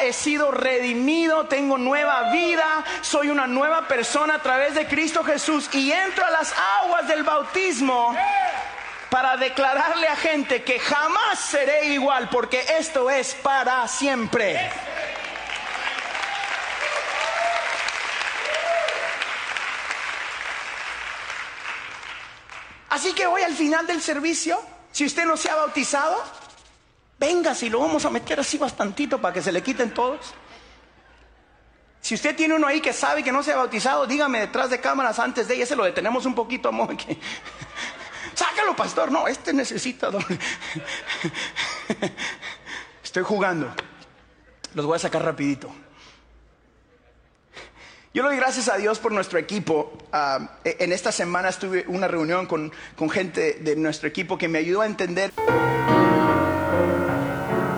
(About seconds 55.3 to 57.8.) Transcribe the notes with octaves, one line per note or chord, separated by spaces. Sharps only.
A4
C2 A#4
A#2 F#3 D#4
F#1
F#2 F3
C#2
C#3 F#3 A3